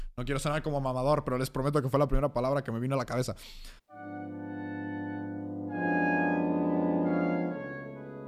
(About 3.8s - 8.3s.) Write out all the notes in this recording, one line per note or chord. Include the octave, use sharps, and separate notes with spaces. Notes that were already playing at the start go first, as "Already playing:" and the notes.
G#2 F3 B3 D4 D5 F#5
F#5 A5
F#2 F3 G#3 B3 D4 F5 G#5
C#5 F5
C#2 B2 A3 A4 C#5
G#4 B4